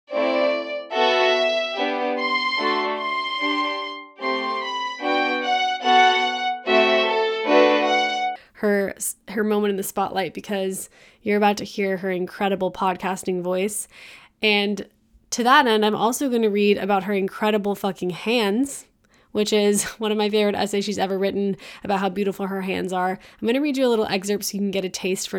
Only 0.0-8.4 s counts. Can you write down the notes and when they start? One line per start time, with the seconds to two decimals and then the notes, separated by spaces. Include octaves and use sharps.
0.13 A3 C4 E4 D5
0.94 B3 F#4 A4 E5
1.76 B3 D4 G4
2.17 C6
2.57 A3 D4 F#4 A4
2.98 C6
3.39 D4 G4
4.20 A3 C4 G4 C6
4.61 B5
5.01 B3 D4 F#4 G5
5.43 F#5
5.83 B3 F#4 A4 F#5
6.65 A3 C4 F#4 E5
7.06 A4
7.46 A3 D4 F#4 A4 B4
7.87 F#5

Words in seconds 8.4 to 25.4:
her her moment in the spotlight because you're about to hear her incredible podcasting voice. And to that end, I'm also going to read about her incredible fucking hands, which is one of my favorite essays she's ever written about how beautiful her hands are. I'm going to read you a little excerpt so you can get a taste for